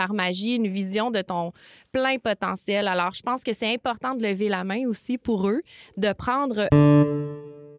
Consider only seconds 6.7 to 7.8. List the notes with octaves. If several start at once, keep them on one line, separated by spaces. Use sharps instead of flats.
D3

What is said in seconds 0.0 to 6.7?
par magie une vision de ton plein potentiel. Alors je pense que c'est important de la main aussi pour eux de prendre